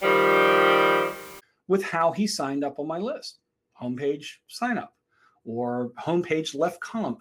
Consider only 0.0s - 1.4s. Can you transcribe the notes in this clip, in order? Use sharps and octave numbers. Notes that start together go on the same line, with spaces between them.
D#3 F3 G3